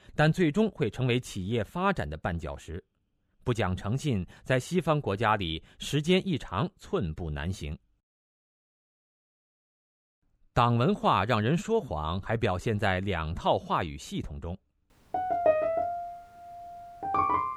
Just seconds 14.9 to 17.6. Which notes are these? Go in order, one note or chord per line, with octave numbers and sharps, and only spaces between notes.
F#5
F5
D#5
E5
F5
G5
D6
C#6
B5
C6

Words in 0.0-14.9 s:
但最终会成为企业发展的绊脚石。不讲诚信，在西方国家里，时间一长，寸步难行。党文化让人说谎，还表现在两套话语系统中，